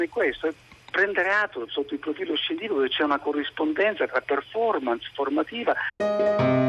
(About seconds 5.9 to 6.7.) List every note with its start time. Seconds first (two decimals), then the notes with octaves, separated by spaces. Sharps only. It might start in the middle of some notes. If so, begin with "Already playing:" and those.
6.00 G#3 D#5
6.19 G#3
6.26 D#5
6.39 C3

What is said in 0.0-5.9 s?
è questo, è prendere atto sotto il profilo scientifico che c'è una corrispondenza tra performance formativa